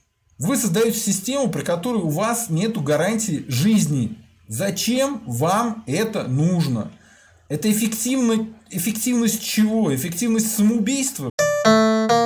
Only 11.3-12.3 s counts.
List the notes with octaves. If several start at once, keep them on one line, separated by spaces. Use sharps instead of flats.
D5
A3
A#3